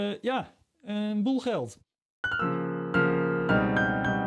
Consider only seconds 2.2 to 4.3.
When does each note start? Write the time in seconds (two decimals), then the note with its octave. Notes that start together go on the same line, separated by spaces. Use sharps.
2.24 F#6
2.32 F6
2.39 C#3 F3 A#3 E6
2.94 C#3 F3 A#3 F6
3.49 C#2 B2 G3 C4 D#4 F6
3.77 G6
4.04 B2 G3 C4 D#4 G6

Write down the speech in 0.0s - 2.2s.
ja, een boel geld.